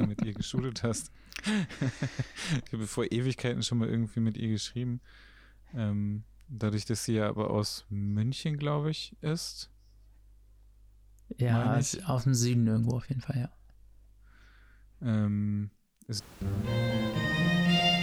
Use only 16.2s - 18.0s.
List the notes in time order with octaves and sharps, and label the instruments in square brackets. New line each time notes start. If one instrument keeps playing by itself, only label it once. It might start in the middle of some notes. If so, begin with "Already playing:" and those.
[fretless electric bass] G2
A2
[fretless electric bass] A#2 [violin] C5
[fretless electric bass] A2
[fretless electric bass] D#3 [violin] D#5
[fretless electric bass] D3
D#3
F3
[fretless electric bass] F3 [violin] F5
[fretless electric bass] F3